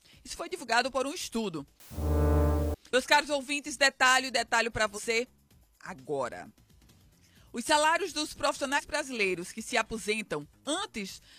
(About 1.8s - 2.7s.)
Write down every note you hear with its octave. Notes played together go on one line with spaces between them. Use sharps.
D#2 D3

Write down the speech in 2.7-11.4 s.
Meus caros ouvintes, detalhe, detalhe para você agora. Os salários dos profissionais brasileiros que se aposentam antes